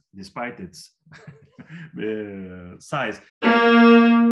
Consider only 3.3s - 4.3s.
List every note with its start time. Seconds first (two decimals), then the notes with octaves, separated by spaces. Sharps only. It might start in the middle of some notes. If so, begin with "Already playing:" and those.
3.44 A#3